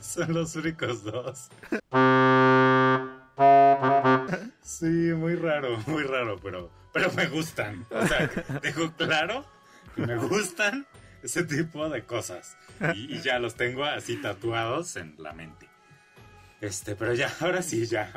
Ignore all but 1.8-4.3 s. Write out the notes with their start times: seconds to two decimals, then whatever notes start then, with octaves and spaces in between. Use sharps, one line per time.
1.93 C3
3.39 C#3
3.82 C3
3.87 C#3
4.03 C3